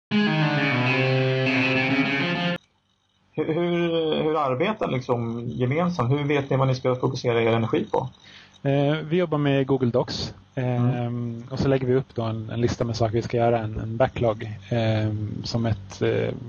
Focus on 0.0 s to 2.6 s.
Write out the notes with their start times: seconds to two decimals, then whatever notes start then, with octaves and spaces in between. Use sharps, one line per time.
0.12 G#3
0.27 D#3
0.42 D3
0.57 C#3
0.71 B2
0.86 C3
1.46 C#3
1.54 B2
1.61 C3
1.76 C3
1.90 C#3
2.05 C#3
2.19 F3
2.35 F3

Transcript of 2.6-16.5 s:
Hur, hur, hur arbetar ni liksom gemensamt? Hur vet ni vad ni ska fokusera er energi på? Eh, vi jobbar med Google Docs eh, Mm. och så lägger vi upp då en, en lista med saker vi ska göra, en, en backlog eh, som ett eh,